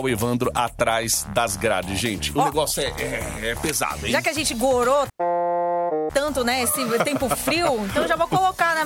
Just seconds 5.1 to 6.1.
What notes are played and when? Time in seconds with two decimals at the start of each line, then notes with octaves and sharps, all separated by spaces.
5.20 F3
5.91 D#3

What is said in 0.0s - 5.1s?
o Evandro atrás das grades, gente. O Ó. negócio é, é, é pesado, hein? Já que a gente gorou